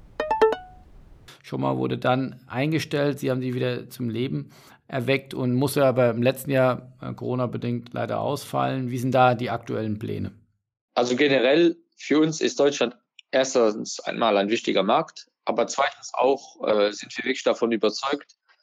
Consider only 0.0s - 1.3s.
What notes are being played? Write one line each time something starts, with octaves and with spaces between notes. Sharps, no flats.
D#5
A5
A4
F#5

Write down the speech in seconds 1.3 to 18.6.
schon mal, wurde dann eingestellt. Sie haben sie wieder zum Leben erweckt und musste aber im letzten Jahr äh, Corona-bedingt leider ausfallen. Wie sind da die aktuellen Pläne? Also generell für uns ist Deutschland erstens einmal ein wichtiger Markt, aber zweitens auch äh, sind wir wirklich davon überzeugt,